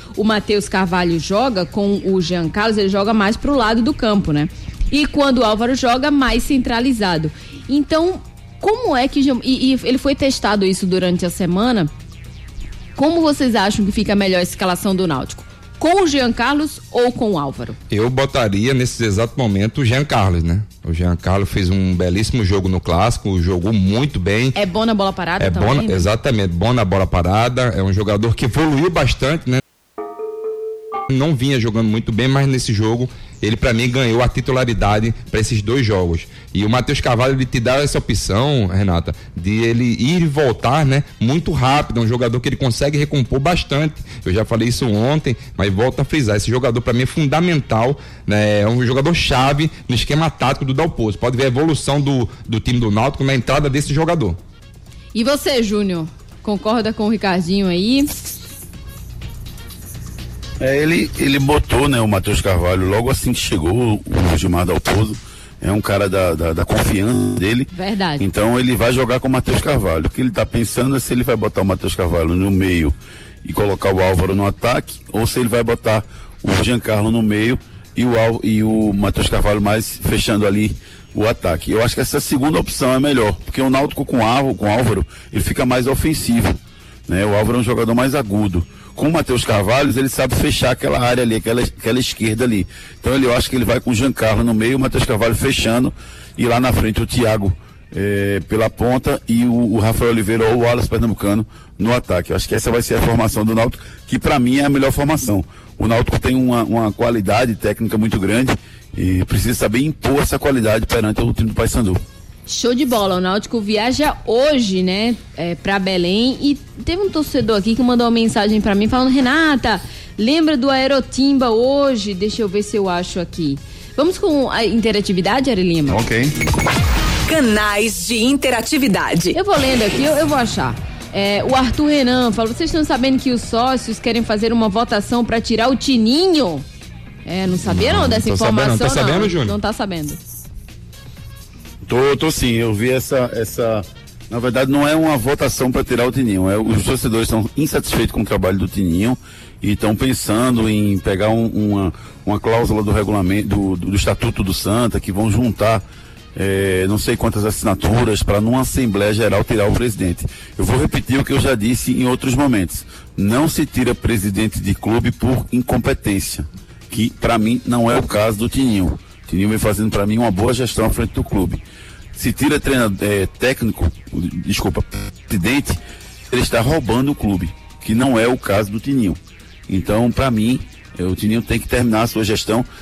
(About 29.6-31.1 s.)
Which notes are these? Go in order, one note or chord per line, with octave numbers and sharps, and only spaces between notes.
E4 G#4 F5 D#6
A4
A4
G4 G5 D6